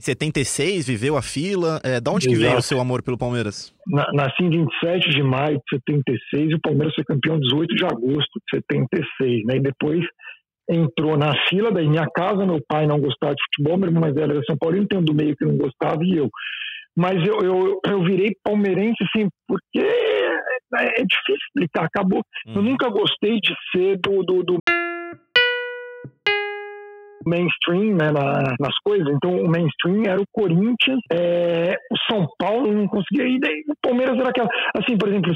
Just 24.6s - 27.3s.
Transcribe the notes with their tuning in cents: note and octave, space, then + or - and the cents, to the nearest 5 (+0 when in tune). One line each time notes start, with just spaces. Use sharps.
F4 -30
B4 -15
G#4 -20